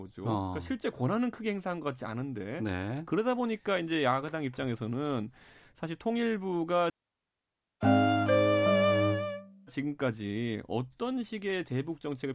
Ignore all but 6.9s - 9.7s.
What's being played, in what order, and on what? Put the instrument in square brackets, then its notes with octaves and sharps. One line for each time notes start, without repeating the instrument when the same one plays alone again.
[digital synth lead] G#2 [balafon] G#3 C4 D5 [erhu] F5
[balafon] C5 [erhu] D5
[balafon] G3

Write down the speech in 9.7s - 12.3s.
지금까지 어떤 식의 대북 정책을